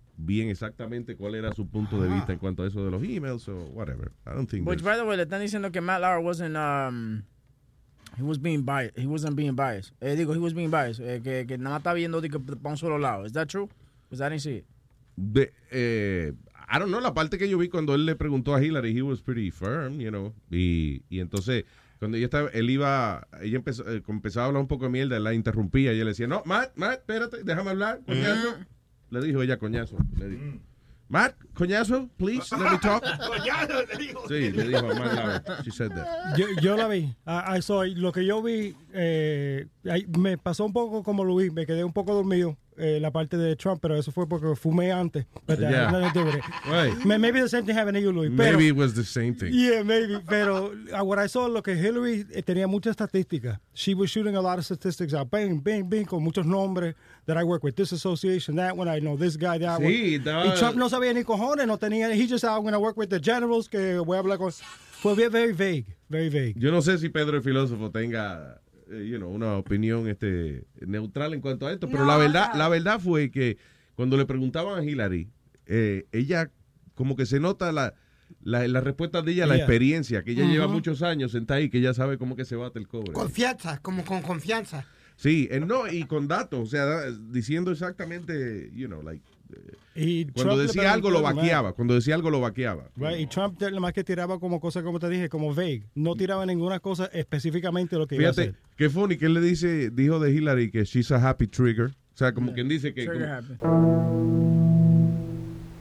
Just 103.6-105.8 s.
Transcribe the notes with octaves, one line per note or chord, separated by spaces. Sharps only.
A#2 E3